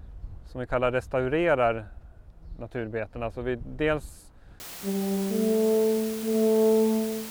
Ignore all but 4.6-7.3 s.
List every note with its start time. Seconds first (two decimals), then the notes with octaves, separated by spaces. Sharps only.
4.84 G3
5.31 A3
6.24 A3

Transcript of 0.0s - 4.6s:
som vi kallar restaurerar naturbeten. Alltså vi, dels